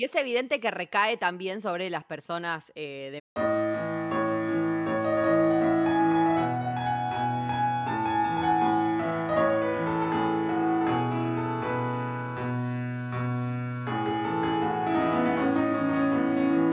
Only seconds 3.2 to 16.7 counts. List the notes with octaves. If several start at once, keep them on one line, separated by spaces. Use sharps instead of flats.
A2 D#5
E3
A2 C#5
E3
A2 C#5
D#5
C#5
E3 D#5
F#5
A2 E5
G#5
E3
G#5
E5
B2 F#5
F#5
G#5
F#5
B2 G#5
G#5
A2 A5
G#5
E3 A5
G#5
F#5
A2 G#5
E3 E5
D#5
A2 C#5
C#5
B4
E3
A4
A4
A2 G#4
E3 F#4
A4
B2 G#4
E4
A4
B2 B4
B2
B2
A2 G#4
G#4
E3 A4
G#4
A2 F#4
E4
D#4
E3 E4
B3
B3
A2 C#4
D#4
E3 C#4
D#4
C#4
A2 B3
C#4
E3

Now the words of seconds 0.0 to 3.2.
es evidente que recae también sobre las personas eh, de